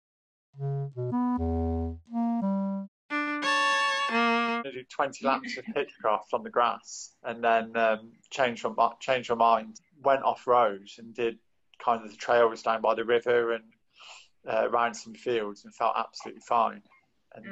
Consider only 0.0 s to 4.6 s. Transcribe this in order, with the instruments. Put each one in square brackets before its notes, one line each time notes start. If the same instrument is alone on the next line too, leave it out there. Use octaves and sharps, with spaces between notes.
[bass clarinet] C#3
B2
B3
E2
A#3
G3
[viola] D4
C#5 A5
A#3